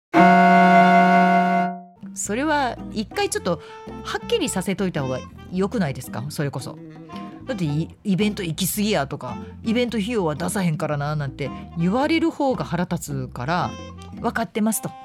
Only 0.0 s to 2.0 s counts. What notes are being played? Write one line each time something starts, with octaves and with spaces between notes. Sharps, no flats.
F#3 F5